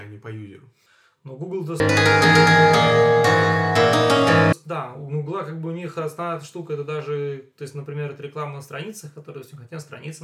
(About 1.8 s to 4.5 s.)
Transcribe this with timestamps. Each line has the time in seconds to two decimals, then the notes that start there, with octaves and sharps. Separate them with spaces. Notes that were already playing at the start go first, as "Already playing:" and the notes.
Already playing: G#2 D#3 C#4
1.89 B4
1.97 G#4
2.05 A#4
2.22 E2 D#3 G#4
2.35 A#4
2.47 G#4
2.73 A#2 G#4
3.24 G#2 E3 F#4
3.75 A#2 E4
3.93 D#4
4.10 C#4
4.27 G#2 E3